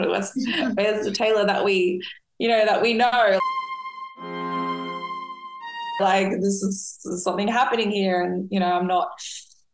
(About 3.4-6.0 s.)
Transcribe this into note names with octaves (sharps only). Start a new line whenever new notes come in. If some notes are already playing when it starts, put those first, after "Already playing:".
Already playing: C6
F3 G#3 C4 C6
A#5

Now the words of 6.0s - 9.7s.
Like, this is, this is something happening here." And you know, I'm not